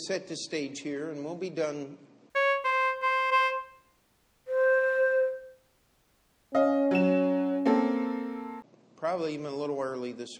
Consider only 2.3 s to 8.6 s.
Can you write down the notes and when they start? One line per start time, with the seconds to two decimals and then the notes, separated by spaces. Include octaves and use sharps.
2.35 C#5
2.64 C5
3.02 C5
3.32 C5
4.48 C5
6.55 C#4 D#5 F5
6.91 F#3 F#4 E7
7.66 A#3 C4 A4